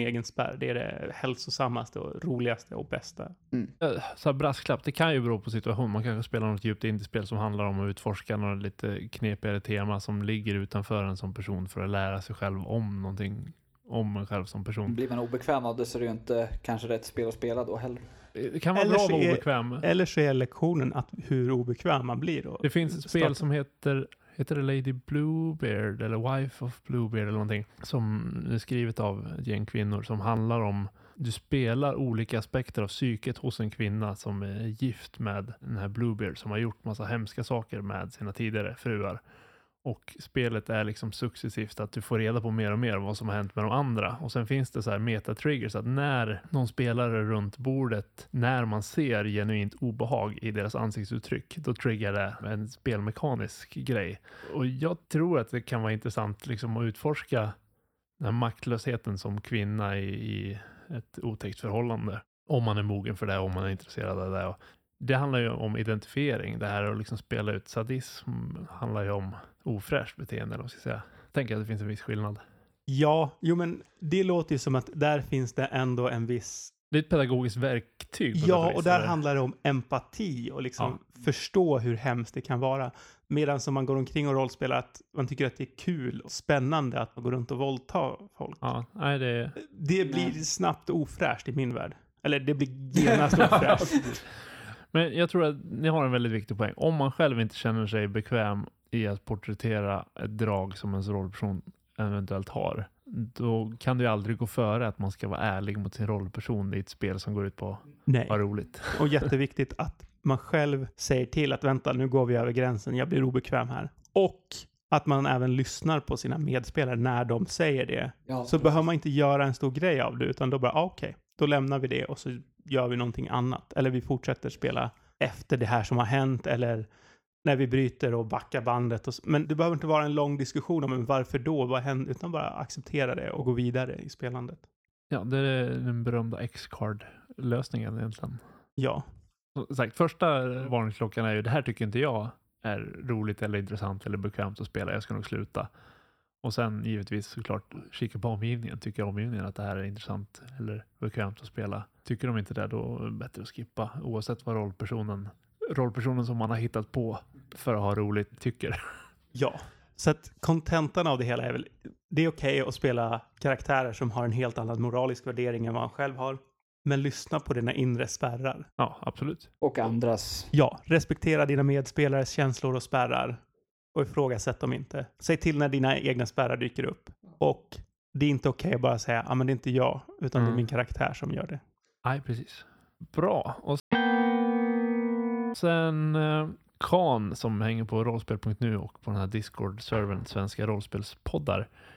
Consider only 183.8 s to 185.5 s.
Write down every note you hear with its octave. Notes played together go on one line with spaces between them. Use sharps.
A#3 B3 G5